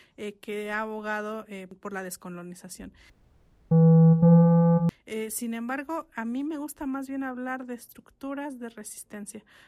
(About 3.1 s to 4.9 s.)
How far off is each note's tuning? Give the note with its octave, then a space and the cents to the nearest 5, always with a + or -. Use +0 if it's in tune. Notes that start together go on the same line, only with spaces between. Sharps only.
E3 -15
E3 +40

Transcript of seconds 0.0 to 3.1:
eh, que ha abogado eh, por la descolonización.